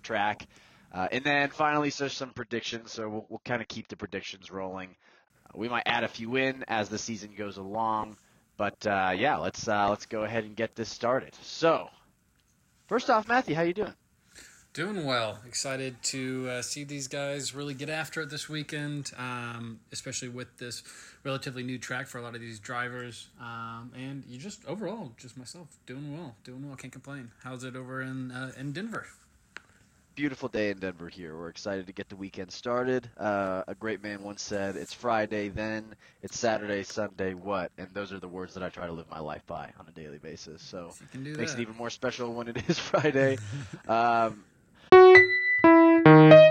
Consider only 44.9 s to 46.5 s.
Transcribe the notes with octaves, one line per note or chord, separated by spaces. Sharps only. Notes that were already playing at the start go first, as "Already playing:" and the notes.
F#4
B6
E4
D#3
D#5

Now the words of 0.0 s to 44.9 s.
track. Uh, and then finally, so some predictions. So we'll, we'll kind of keep the predictions rolling. Uh, we might add a few in as the season goes along. But uh, yeah, let's uh, let's go ahead and get this started. So, first off, Matthew, how you doing? Doing well. Excited to uh, see these guys really get after it this weekend, um, especially with this relatively new track for a lot of these drivers. Um, and you just overall, just myself, doing well, doing well. Can't complain. How's it over in uh, in Denver? Beautiful day in Denver here. We're excited to get the weekend started. Uh, a great man once said, "It's Friday, then it's Saturday, Sunday, what?" And those are the words that I try to live my life by on a daily basis. So You can do makes that. it even more special when it is Friday. um,